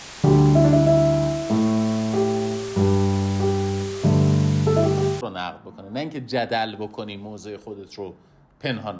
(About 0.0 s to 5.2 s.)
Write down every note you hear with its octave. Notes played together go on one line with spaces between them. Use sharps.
D2 D3 G3 G4
E4
D4
E4
E4
A2 A3
G4
G2 G3
G4
G2 D3 A3
A4
E4
G4
G4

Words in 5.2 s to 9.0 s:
رو نقد بکنه. نه اینکه جدل بکنی موضع خودت رو پنهان